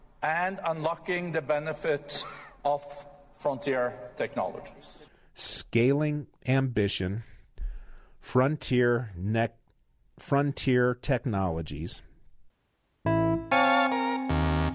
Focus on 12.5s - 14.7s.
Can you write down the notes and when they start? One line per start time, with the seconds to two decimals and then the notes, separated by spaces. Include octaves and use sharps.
13.05 A1 E4
13.52 C4 C#5 F5 G#5 A5 C#7
13.92 A#4
14.30 D#2